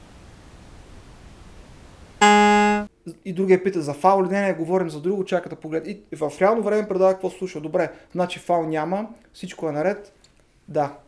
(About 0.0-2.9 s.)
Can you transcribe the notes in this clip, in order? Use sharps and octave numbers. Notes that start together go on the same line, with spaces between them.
G#3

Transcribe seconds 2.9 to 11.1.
и другия пита за фаул, не, не, говорим за друго, чака да погледа. И в реално време предава какво се случва. Добре, значи фаул няма, всичко е наред. Да,